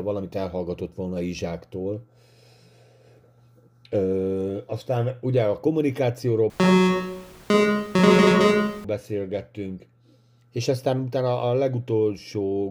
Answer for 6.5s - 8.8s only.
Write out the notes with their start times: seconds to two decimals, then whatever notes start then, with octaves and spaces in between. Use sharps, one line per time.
6.60 F#3
7.50 G#3
7.95 F#3
8.03 G#3
8.11 F#3
8.19 G#3
8.27 F#3
8.41 G#3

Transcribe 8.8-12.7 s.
beszélgettünk, és aztán utána a legutolsó